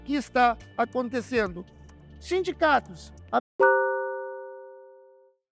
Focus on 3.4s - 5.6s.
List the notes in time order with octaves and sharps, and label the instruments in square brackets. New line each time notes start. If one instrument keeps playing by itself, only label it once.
[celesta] G4 C5 A#5 D6 F#6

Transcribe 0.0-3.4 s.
que está acontecendo. Sindicatos, a